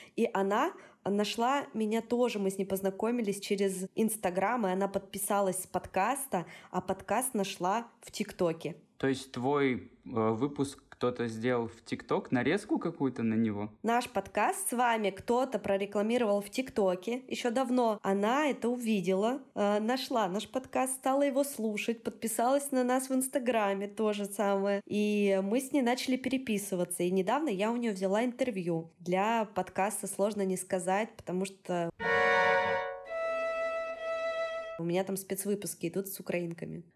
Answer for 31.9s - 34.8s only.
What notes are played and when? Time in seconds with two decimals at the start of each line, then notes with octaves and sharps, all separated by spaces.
32.02 A#4 B4 C#5 D5 F#5
33.09 E5
33.95 E5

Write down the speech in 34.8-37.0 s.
у меня там спецвыпуски идут с украинками.